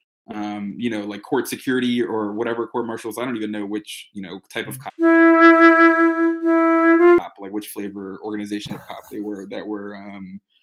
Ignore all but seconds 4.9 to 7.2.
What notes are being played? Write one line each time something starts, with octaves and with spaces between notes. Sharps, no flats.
E4
E4
F4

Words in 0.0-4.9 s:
um, you know, like court security or whatever court marshals. I don't even know which, you know, type of mm-hmm.